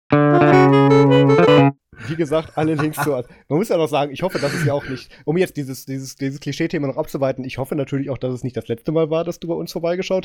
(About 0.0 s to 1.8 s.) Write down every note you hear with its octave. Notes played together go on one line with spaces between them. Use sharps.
D3
F4
D3
F4
C#3 F#4
G#4
A4
B4
A4
F3
A4
D3 B4
C#3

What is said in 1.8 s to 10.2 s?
wie gesagt, alle Links zu. Man muss ja noch sagen, ich hoffe, dass es ja auch nicht, um jetzt dieses, dieses, dieses Klischee-Thema noch abzuweiten, ich hoffe natürlich auch, dass es nicht das letzte Mal war, dass du bei uns vorbeigeschaut